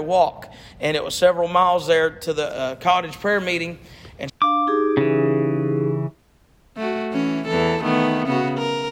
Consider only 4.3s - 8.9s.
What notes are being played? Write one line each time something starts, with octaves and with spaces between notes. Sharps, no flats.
D4 F5 D6
D#4 G4 G#4
C#3 E3
A3 F#4
E3 C#4
E2 E3 A4
D#3 A3 B3
C#3 B3 F#4
A#4